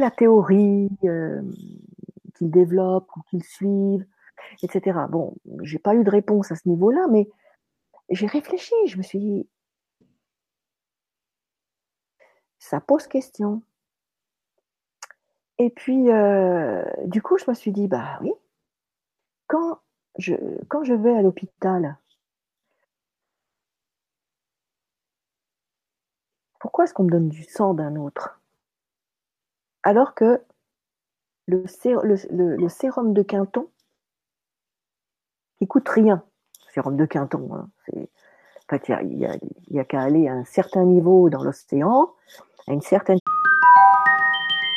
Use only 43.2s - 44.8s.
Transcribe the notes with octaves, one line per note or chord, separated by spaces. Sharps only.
D#6
G6
B5
G5
D#6
A#6
A#6
G7
G7
C7